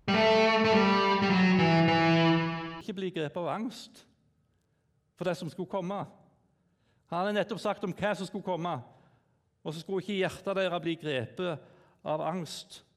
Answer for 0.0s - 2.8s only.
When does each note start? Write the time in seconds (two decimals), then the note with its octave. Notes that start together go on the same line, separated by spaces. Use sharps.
0.08 G3
0.14 A3
0.65 A3
0.72 G3
1.22 G3
1.30 F#3
1.59 E3
1.88 E3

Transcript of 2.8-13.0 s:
ikke bli grepet av angst for det som skulle komme. Han hadde nettopp sagt om hva som skulle komme, og så skulle ikke hjertet deres bli grepet av angst